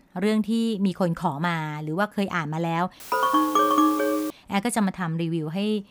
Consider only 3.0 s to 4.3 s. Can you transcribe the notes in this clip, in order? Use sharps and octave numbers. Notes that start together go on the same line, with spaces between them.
A4 C5 B5
C#6
D#4 C#6
G#4 C#5 D6
C#6
D#4 D6
G#4 C#5